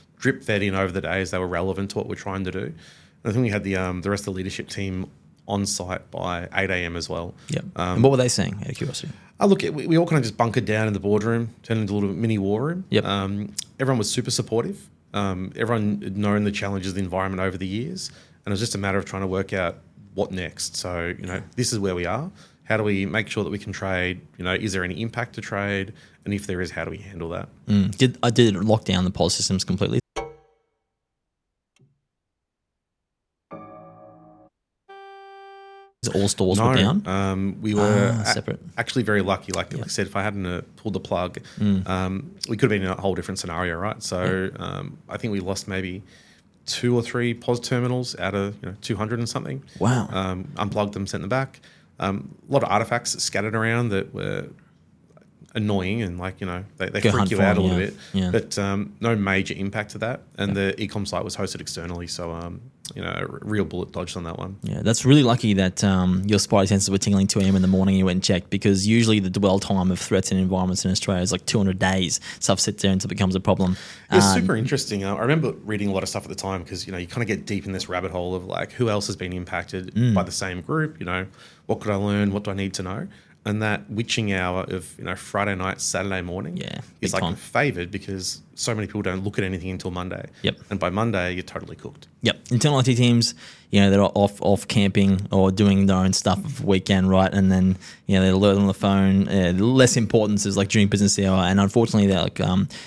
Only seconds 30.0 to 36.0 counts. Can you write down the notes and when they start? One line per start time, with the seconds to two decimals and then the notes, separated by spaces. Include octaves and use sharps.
30.16 E4 A4 A#4 C#5 G5 B5
33.51 A1 G#2 C#5 D#5 D6 C#7
34.89 G4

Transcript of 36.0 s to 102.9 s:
So all stores were down. Um, we were Ah, a- separate. actually very lucky. Like, like I said, if I hadn't uh, pulled the plug, Mm. um, we could have been in a whole different scenario, right? So um, I think we lost maybe two or three POS terminals out of you know 200 and something. Wow. Um, unplugged them, sent them back. Um, a lot of artifacts scattered around that were annoying and like you know they, they Go freak you out a little yeah. bit Yeah. but um, no major impact to that and the ecom site was hosted externally so um, you know a real bullet dodged on that one Yeah, that's really lucky that um, your spidey senses were tingling 2 a.m. in the morning and you went and checked because usually the dwell time of threats and environments in Australia is like 200 days. Stuff sits there until it becomes a problem. It's Um, super interesting. I remember reading a lot of stuff at the time because you know you kind of get deep in this rabbit hole of like who else has been impacted Mm. by the same group. You know, what could I learn? What do I need to know? And that witching hour of you know Friday night, Saturday morning, Yeah, is like time. favored because so many people don't look at anything until Monday. Yep. And by Monday, you're totally cooked. Yep, internal IT teams, you know, they're off off camping or doing their own stuff of weekend, right? And then you know they're alert on the phone. Uh, less importance is like during business hour, and unfortunately, they're like um,